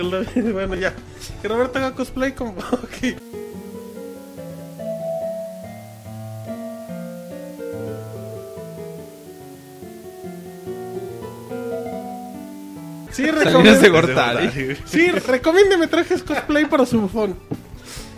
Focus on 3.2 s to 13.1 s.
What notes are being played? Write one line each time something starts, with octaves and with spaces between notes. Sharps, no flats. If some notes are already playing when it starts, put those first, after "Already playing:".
Already playing: A#3
G#4 A#4
G3 G#4 A#4
A4 B4
C#4 A#4 C5
B4 C#5
E3 C5 D5
C#5
C5 D5
A3 D5 E5
E5 F#5
F#3 D5 E5
A2 D#5 F5
A2
A#3 D5 E5
F3
D4 C#5 D#5
A#4 C5
A2
A#4
A4 B4
A3 G4 A4
G4 A4
E3 A4 B4
G#4 A#4
D4 G4 A4
F#4
C#3
F#4
A3 F4
F#4
F3 F4
F#4
A#2 F#4
F4 G4
A#2
A4 B4
B3 A#4 C5
E5 F#5
F5
G3 E5 F#5
D4
E3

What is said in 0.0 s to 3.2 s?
el David- bueno, ya. Que Roberto haga cosplay como... Ok.